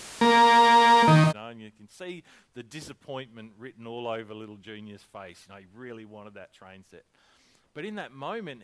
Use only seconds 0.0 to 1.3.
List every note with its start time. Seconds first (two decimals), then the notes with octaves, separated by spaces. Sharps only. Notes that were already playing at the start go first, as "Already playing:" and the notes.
0.21 A#3
1.08 D#3